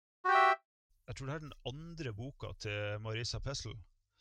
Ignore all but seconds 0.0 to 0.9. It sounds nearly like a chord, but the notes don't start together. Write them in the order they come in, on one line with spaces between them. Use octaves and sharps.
F#4 G4 G5 E5